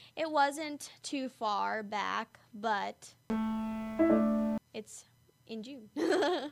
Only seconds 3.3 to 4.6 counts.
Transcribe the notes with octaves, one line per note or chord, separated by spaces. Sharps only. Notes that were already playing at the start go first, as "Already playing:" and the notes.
Already playing: A3
E4
A3 D4